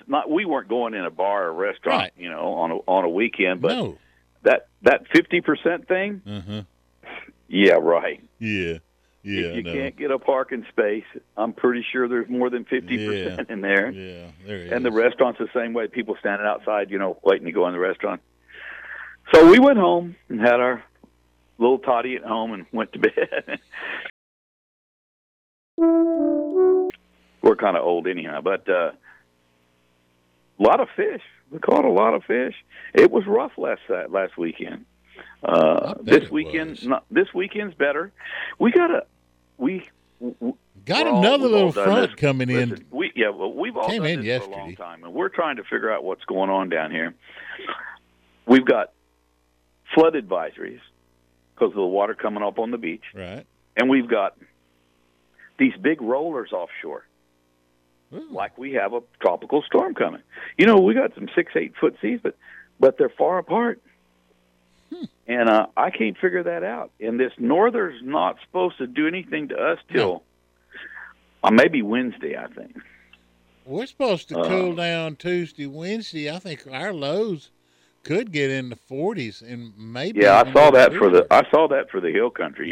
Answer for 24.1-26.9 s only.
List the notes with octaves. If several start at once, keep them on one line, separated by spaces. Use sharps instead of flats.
E4
D4
F#4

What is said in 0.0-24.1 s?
Not we weren't going in a bar or restaurant, Right. you know, on a, on a weekend, but no. that that fifty percent thing, Uh-huh. yeah, right. Yeah. Yeah. if you no. can't get a parking space, I'm pretty sure there's more than fifty percent in there. Yeah. There And the restaurant's the same way. People standing outside, you know, waiting to go in the restaurant. So we went home and had our little toddy at home and went to bed.